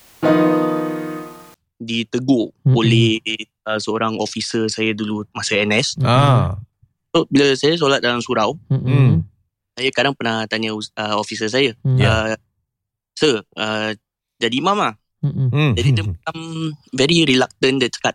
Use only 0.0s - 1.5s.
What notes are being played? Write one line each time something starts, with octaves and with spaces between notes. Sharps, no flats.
D#3 F3 B3 D#4